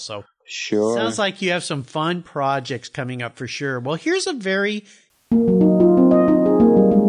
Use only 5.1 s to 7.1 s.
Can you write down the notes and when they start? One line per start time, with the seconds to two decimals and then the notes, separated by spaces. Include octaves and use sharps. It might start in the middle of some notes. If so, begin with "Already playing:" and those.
5.32 A#3
5.48 F#3
5.61 D#4
5.80 F4
5.97 C4
6.11 D#5
6.28 D#4
6.46 G#4
6.60 A#3
6.77 G3
6.91 G#3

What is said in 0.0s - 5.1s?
So Sure. Sounds like you have some fun projects coming up for sure. Well, here's a very